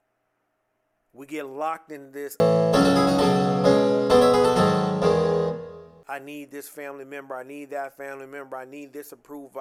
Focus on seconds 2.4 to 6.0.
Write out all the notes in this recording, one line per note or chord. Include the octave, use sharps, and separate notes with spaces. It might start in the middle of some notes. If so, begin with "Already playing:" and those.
Already playing: A2 E3 A3
C#2 C#3 F#3 C#4 A4 C#5
F#4 A4
E4 G#4
D#4 F#4
C#2 B2 F#3 F#4 A4
B2 G#3 C#4
B2 G#3 B3 F#4 A4
C#5 E5
G#4 B4
F#4 A4
G#2 D#3 F#3 F#4 A4
E2 D#3 G#3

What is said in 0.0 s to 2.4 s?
We get locked in this.